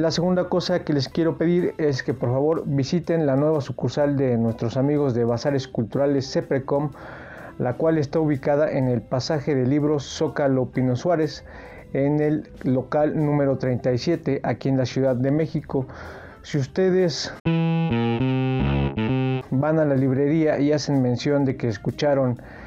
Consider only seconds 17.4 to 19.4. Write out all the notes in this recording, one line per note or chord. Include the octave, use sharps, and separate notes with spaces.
E3
A#2
C3
C#2
A2
C3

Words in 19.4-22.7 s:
van a la librería y hacen mención de que escucharon